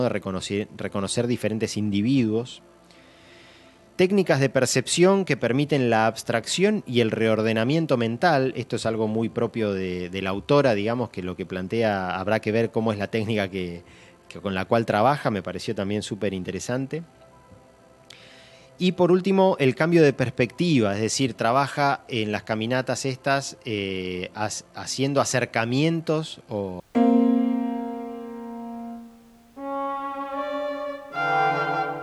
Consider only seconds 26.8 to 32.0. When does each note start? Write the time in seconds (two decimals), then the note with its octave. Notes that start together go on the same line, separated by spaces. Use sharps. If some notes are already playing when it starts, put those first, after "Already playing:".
26.95 A#3 C4
29.60 C#4
30.35 D5
31.14 D3 E3 F5 G5